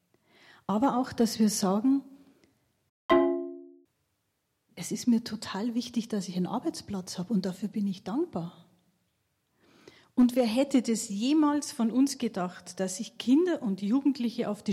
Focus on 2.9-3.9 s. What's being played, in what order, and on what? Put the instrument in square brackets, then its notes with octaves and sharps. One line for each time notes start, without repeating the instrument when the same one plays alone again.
[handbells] C#4 F4 E5 C6